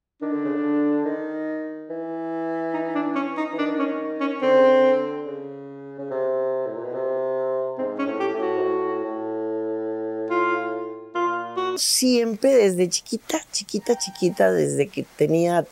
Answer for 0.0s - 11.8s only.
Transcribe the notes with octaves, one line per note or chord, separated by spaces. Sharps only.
D#3 D4
D3
C#3
D3
D#3
E3
D#4
D4
C#4
D#4
E3
D#3 D4
C#4
C#4
D3 C4
C#3
D3
C#3
C#3
C3
A2
A#2
B2
C3
G#2 C4
C#4
A2
G4
A2
F#4
G#2
A2
A2
F4
A#2 F4
F#4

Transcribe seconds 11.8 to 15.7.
siempre desde chiquita, chiquita, chiquita, desde que tenía